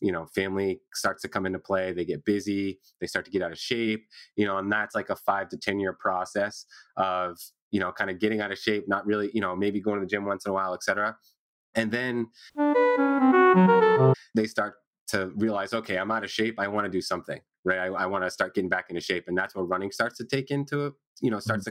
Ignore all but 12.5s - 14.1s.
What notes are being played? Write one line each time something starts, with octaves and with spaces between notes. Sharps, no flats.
D4
B4
C#4
C4
F#4
F#3
A#4
A4
C3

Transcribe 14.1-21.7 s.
they start to realize, okay, I'm out of shape. I want to do something, right? I, I want to start getting back into shape. And that's where running starts to take into it, you know, starts mm-hmm.